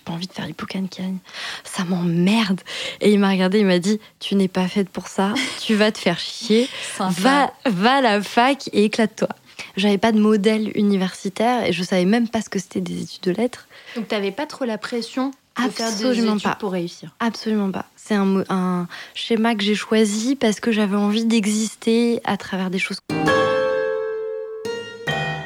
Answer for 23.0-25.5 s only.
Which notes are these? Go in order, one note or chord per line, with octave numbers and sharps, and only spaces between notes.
A1 D#3 G4
A4 C5 A5 C#6 G#6 G7
A#4
D#2 B4 E5 A#6 G7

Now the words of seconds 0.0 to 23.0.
pas envie de faire l'hippocagne, ça m'emmerde. Et il m'a regardé, il m'a dit, tu n'es pas faite pour ça, tu vas te faire chier, va, va à la fac et éclate-toi. J'avais pas de modèle universitaire et je savais même pas ce que c'était des études de lettres. Donc t'avais pas trop la pression de faire des Absolument pas. pour réussir. Absolument pas. C'est un, schéma que j'ai choisi parce que j'avais envie d'exister à travers des choses